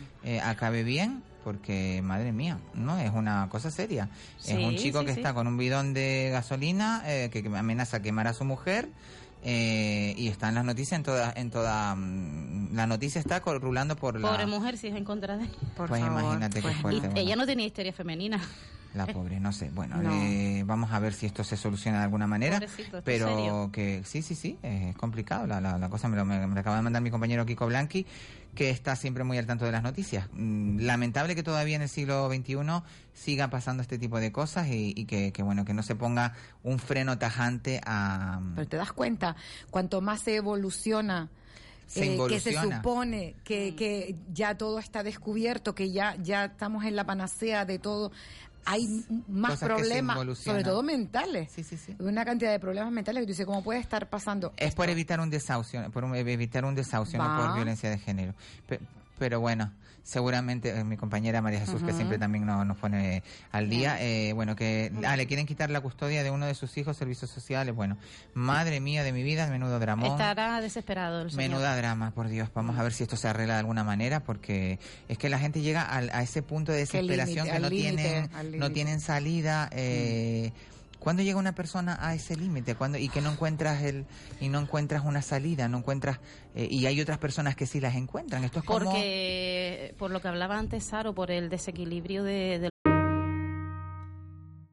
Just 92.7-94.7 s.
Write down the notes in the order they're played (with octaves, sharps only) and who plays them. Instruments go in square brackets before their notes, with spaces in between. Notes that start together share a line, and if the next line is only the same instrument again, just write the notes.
[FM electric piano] F#2 D#3 [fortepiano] D#4